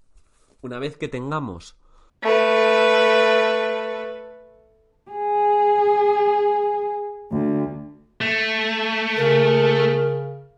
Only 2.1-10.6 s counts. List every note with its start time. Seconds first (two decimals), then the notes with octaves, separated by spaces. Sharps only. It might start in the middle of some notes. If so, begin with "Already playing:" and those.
2.23 A3 B4
5.11 G#4
7.32 D2
8.21 A3
9.16 C#3 A#4